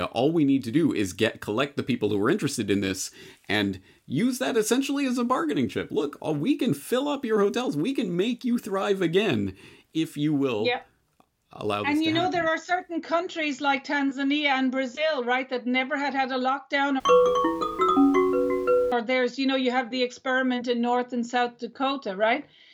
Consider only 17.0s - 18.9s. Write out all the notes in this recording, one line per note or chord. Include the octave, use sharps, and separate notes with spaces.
C#6
B4 D6
G#4 D6
C#6
E4
A4 D#6
F#4 E6
D#6
C#4
F#4 C#6
B4
F#4
B4